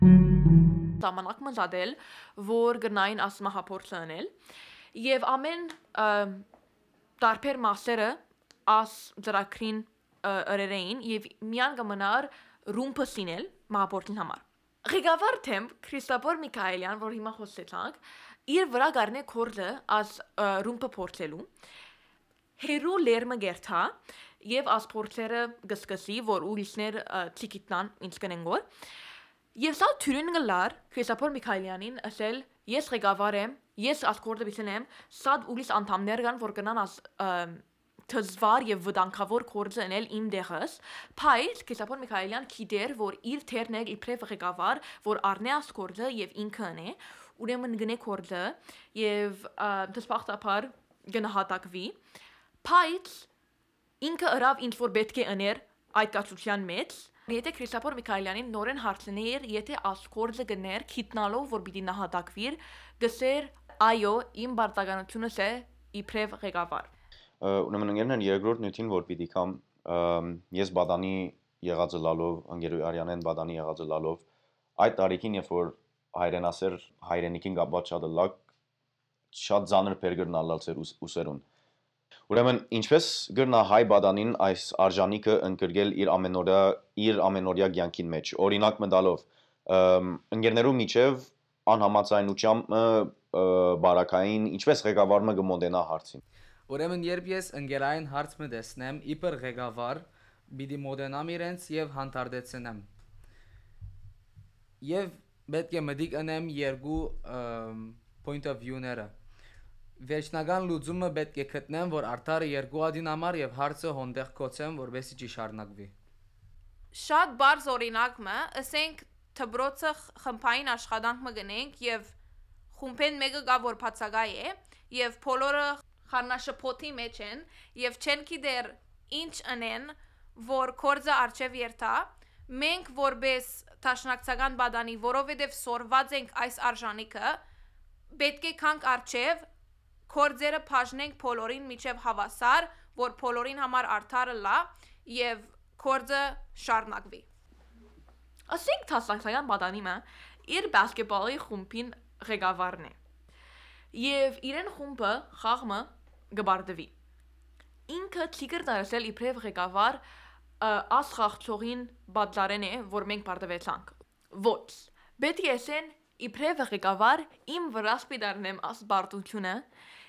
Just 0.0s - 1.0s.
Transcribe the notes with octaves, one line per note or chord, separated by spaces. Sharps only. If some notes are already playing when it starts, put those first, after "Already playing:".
G1 F#3
E3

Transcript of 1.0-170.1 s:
ժամանակ մը զադել, որ գնային ասմահապորտը անել։ Եվ ամեն տարբեր մասերը աս ծրակրին ըրերեին եւ միան կմնար ռումպը սինել մահապորտին համար։ Ղեկավար թեմ Քրիստոֆոր Միքայելյան, որ հիմա խոսեցանք, իր վրա գարնե կորձը աս ը, ռումպը փորձելու հերու լերմը գերթա եւ ասփորձերը գսկսի որ ուրիշներ ցիկիտնան ինչ կնեն գոր եւ սա թյուրին գլար Քրիստոֆոր Միքայելյանին ասել ես ղեկավար եմ ես ասկորդը բիցնեմ սա ուրիշ անդամներ կան որ կնան աս ը, թզվար եւ վտանգավոր կորձը անել իմ դեղս, բայց Քրիստոֆոր Միքայելյան գիտեր, որ իր թերն է իբրև ղեկավար, որ առնեաս կորձը եւ ինքն է, ուրեմն գնե կորձը եւ դասպախտապար գնահատակվի, բայց ինքը ըրավ ինչ որ պետք է աներ այդ կացության մեջ Եթե Քրիստոֆոր Միքայելյանին նորեն հարցներ, եթե ասկորձը գներ քիտնալով որ պիտի նահատակվիր, գսեր այո, իմ բարտականությունս է իբրև ղեկավար։ ուրեմն ընկերներն երկրորդ նյութին որ պիտի կամ ես բադանի եղածը լալով ընկերուի Արյանեն բադանի եղածը լալով այդ տարիքին երբ որ հայրենասեր հայրենիքին կապված շատ լակ շատ ծանր բերգրնալալ ծեր ուս- ուսերուն Ուրեմն ինչպես գրնա հայ բադանին այս արժանիքը ընկրգել իր ամենօրյա իր ամենօրյա կյանքին մեջ օրինակ մտալով ընկերներու միջև անհամացայնությամբ բարակային ինչպես ղեկավարումը կմոտենա հարցին Ուրեմն երբ ես ընկերային հարց մը տեսնեմ, իբր ղեկավար, պիտի մոդենամ իրենց եւ հանդարտեցնեմ։ Եվ պետք է մտիկ անեմ երկու point of view-ները։ Վերջնական լուծումը պետք է գտնեմ, որ արդարը երկու adin համար եւ հարցը հոնդեղ կոչեմ, որբեսի չի շարունակվի։ շատ բարձ օրինակ մը, ասենք թբրոցը խմփային աշխատանք մը գնենք եւ խումբեն մեկը գա որ բացակայ է եւ բոլորը խառնաշփոթի մեջ են եւ չեն գիտեր ինչ անեն որ կորձը արչև երթա մենք որպես տաշնակցական բադանի որովհետեւ սորված ենք այս արժանիքը պետք է կանք արչև կորձերը բաժնենք բոլորին միջև հավասար որ բոլորին համար արդարը լա եւ կորձը շարունակվի Ասենք տասնական բադանիմը իր բասկետբոլի խումբին ղեկավարն է։ Եվ իրեն խումբը խաղմը գբարդվի։ Ինքը Թիգր դարձել իբրև ղեկավար ասխախցողին բադլարեն է, որ մենք բարդվեցանք։ Ոչ։ Պետք է ասեն իբրև ղեկավար իմ վրա սպիդարնեմ ասբարտությունը